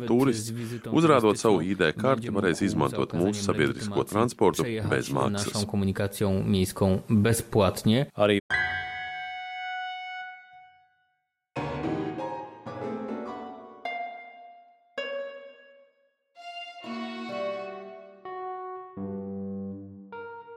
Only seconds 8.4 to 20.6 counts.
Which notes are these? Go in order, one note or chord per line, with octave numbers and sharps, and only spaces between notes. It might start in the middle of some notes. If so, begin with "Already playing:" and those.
F#5 G6 G#6 B6
F#1 D2 B3 C#5 A#5 D#7
A2 E3 D#4 F#4 G4
C5 G#5 A#5
B1 G#2 B4 C#5 G#5 D6
A3 C4 G#4 A4
A#3 C#4 D4 F#4 A4 B4
E5 F#5 B5 C#6 D6
F5
C#5
F5
A#3 E4 F#4
G3 E5
F#4
G2
A#4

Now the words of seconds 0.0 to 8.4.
turists, uzrādot savu ID karti, varēs izmantot mūsu sabiedrisko transportu bez maksas. Arī